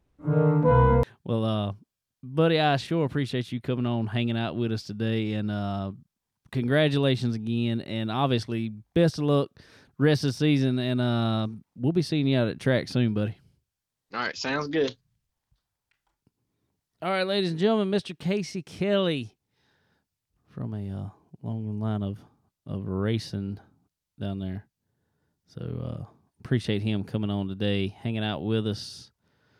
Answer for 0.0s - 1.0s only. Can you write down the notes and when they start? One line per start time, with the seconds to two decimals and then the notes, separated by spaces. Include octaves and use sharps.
0.24 D3 D#3
0.64 C2 A#3 B4